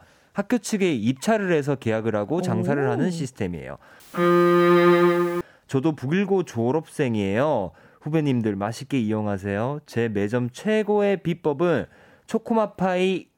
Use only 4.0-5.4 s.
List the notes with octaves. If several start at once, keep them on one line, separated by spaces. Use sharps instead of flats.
F3